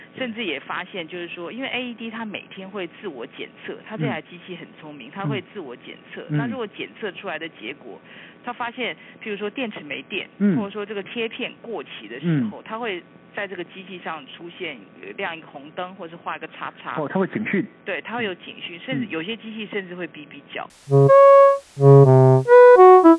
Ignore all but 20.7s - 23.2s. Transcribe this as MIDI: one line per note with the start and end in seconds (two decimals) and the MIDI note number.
20.90 21.08 49
21.09 21.52 73
21.79 22.03 49
22.06 22.36 48
22.48 22.76 71
22.77 22.98 66
23.04 23.12 64